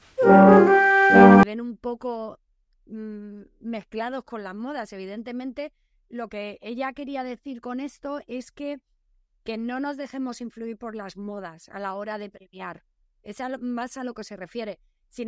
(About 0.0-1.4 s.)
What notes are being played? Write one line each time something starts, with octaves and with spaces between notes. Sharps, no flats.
C5
A#2 G3 C#4 G4 A#4
G#4
F4
G4
G2 G3 A#3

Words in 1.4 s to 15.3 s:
ven un poco Mm, mezclados con las modas. Evidentemente, lo que ella quería decir con esto es que, que no nos dejemos influir por las modas a la hora de premiar. Es más a lo que se refiere. Sin